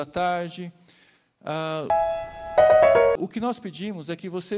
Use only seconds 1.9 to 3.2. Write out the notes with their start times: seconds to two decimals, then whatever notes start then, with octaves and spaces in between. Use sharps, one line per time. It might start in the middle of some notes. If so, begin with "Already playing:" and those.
Already playing: E5 G#5
2.58 D#5 F#5
2.70 D#5 F#5
2.82 C#5 E5
2.95 A#4 C#5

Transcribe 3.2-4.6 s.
o que nós pedimos é que você